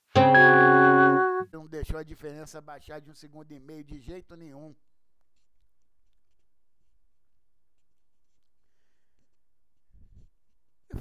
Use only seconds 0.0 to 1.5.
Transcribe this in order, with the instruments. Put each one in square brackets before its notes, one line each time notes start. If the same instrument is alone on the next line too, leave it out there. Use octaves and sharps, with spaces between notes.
[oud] C#3 C4
[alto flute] F#4 [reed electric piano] G#6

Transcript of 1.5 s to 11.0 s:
não deixou a diferença baixar de um segundo e meio de jeito nenhum. E